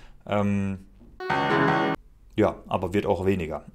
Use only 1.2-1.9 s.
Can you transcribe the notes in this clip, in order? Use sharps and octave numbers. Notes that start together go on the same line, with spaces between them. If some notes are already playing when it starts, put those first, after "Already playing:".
Already playing: F#4
C#2
C#3 E3 G#3
C#2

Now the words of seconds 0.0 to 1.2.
Ähm,